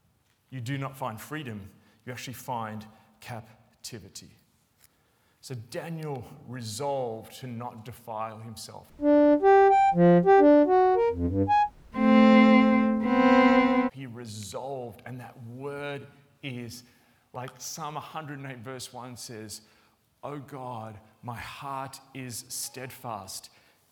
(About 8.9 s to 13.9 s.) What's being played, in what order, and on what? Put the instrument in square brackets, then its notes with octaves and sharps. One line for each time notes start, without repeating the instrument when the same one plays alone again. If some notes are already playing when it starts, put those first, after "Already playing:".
[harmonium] D4
G4
G5
F3
G4
D4
F#4
A#4
F2
G2
G#5
[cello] A3 C4
B3 C4